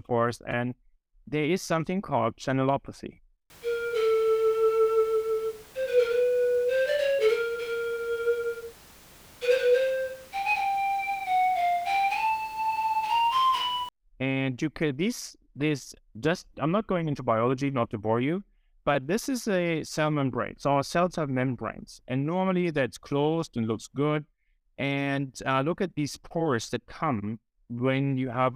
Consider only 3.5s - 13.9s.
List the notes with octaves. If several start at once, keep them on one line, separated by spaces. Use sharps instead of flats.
A#4
A4
C5
B4
A#4
B4
C5
D5
C#5
A4
A#4
A#4
B4
C5
B4
C5
G5
G#5
G5
F#5
F5
G5
G#5
A5
A5
A#5
C6
B5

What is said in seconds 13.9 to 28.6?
And you could, this, this just, I'm not going into biology, not to bore you, but this is a cell membrane. So our cells have membranes, and normally that's closed and looks good. And uh, look at these pores that come when you have